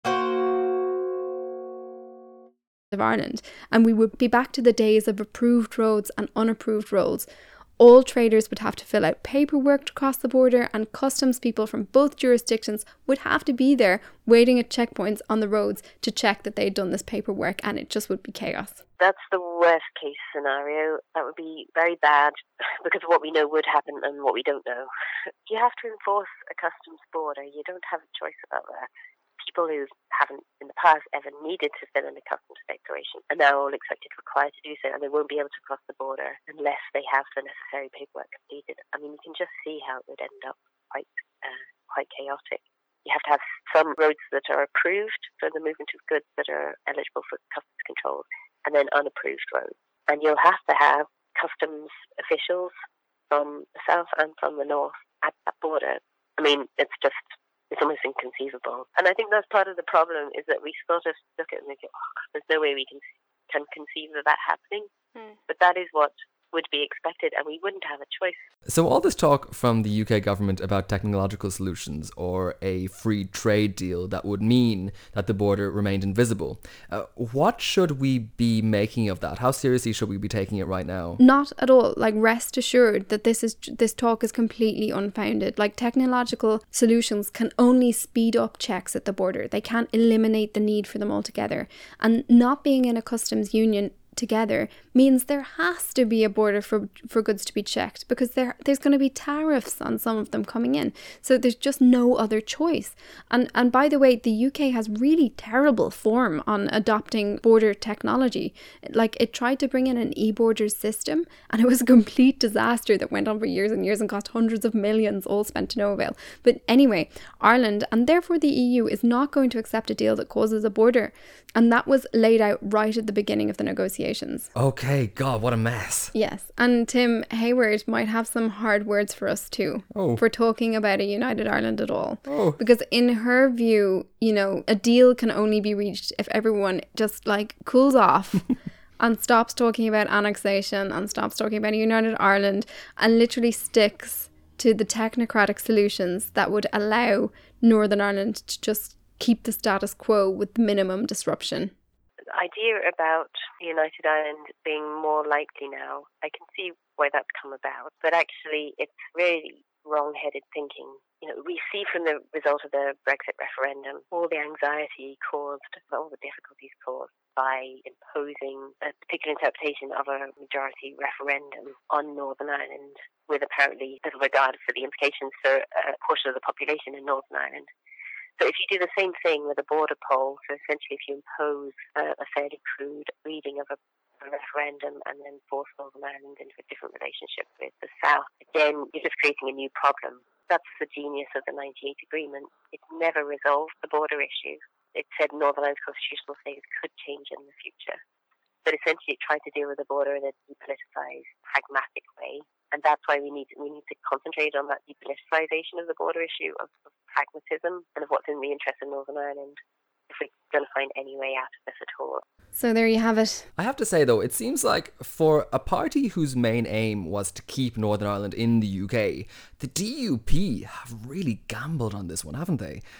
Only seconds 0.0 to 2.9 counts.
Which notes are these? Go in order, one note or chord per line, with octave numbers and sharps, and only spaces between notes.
A#3 F#4 C5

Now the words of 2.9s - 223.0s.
of Ireland, and we would be back to the days of approved roads and unapproved roads, all traders would have to fill out paperwork to cross the border, and customs people from both jurisdictions would have to be there waiting at checkpoints on the roads to check that they'd done this paperwork, and it just would be chaos. That's the worst case scenario. That would be very bad because of what we know would happen and what we don't know. You have to enforce a customs border. You don't have a choice about that people who haven't in the past ever needed to fill in a customs declaration are now all expected required to do so, and they won't be able to cross the border unless they have the necessary paperwork completed. I mean, you can just see how it would end up quite uh, quite chaotic. You have to have some roads that are approved for the movement of goods that are eligible for customs controls, and then unapproved roads. And you'll have to have customs officials from the south and from the north at that border. I mean, it's just it's almost inconceivable. And I think that's part of the problem is that we sort of look at it and think, oh, there's no way we can can conceive of that happening. Mm. But that is what would be expected, and we wouldn't have a choice. So, all this talk from the UK government about technological solutions or a free trade deal that would mean that the border remained invisible, uh, what should we be making of that? How seriously should we be taking it right now? Not at all. Like, rest assured that this is this talk is completely unfounded. Like, technological solutions can only speed up checks at the border. They can't eliminate the need for them altogether. And not being in a customs union together means there has to be a border for for goods to be checked because there there's going to be tariffs on some of them coming in. So there's just no other choice. And and by the way, the UK has really terrible form on adopting border technology. Like it tried to bring in an e-border system and it was a complete disaster that went on for years and years and cost hundreds of millions all spent to no avail. But anyway, Ireland and therefore the EU is not going to accept a deal that causes a border. And that was laid out right at the beginning of the negotiations. Okay, God, what a mess. Yes, and Tim Hayward might have some hard words for us too Oh. for talking about a united Ireland at all. Oh. Because in her view, you know, a deal can only be reached if everyone just like cools off. And stops talking about annexation and stops talking about a united Ireland and literally sticks to the technocratic solutions that would allow Northern Ireland to just keep the status quo with minimum disruption. Idea about the United Ireland being more likely now, I can see why that's come about, but actually it's really wrong-headed thinking. You know, we see from the result of the Brexit referendum all the anxiety caused, all the difficulties caused by imposing a particular interpretation of a majority referendum on Northern Ireland with apparently little regard for the implications for a portion of the population in Northern Ireland. So if you do the same thing with a border poll, so essentially if you impose a, a fairly crude reading of a, a referendum and then force Northern Ireland into a different relationship with the South, again, you're just creating a new problem. That's the genius of the 98 agreement. It never resolved the border issue. It said Northern Ireland's constitutional status could change in the future. But essentially it tried to deal with the border in a depoliticized, pragmatic way. And that's why we need we need to concentrate on that depoliticization of the border issue of, of pragmatism and of what's in the interest of Northern Ireland. If we're going to find any way out of this at all. So there you have it. I have to say though, it seems like for a party whose main aim was to keep Northern Ireland in the UK, the DUP have really gambled on this one, haven't they?